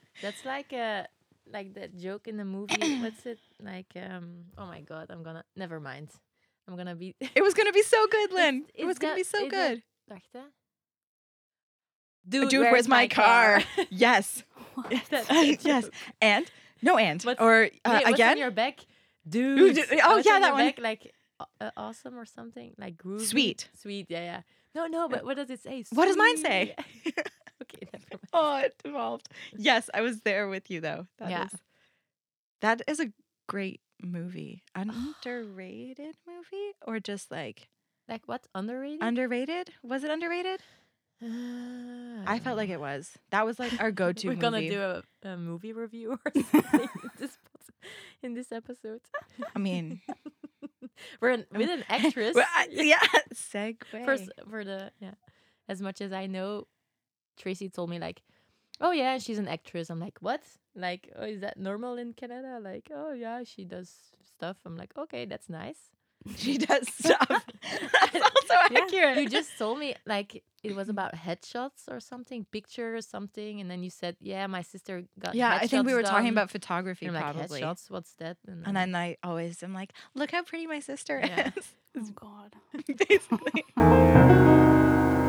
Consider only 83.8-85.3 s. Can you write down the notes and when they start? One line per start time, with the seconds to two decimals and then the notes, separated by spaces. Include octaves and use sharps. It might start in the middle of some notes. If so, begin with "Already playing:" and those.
Already playing: E2 D#3 A3
83.92 C5
84.15 C2 C3 D#3 C5
84.29 F#4
84.46 D#4